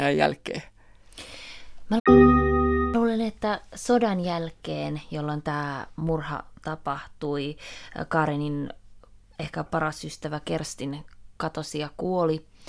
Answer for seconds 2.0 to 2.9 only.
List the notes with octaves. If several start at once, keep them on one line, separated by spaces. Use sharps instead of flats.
D2 B3 G4 D#6 A#6